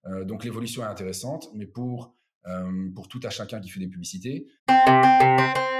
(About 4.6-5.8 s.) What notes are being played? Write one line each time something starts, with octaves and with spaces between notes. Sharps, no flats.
C4
C3
C4
C3
C4
C4